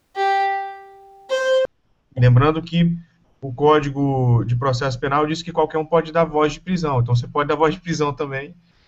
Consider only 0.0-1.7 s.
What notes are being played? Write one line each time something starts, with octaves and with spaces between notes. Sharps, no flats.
G4
C5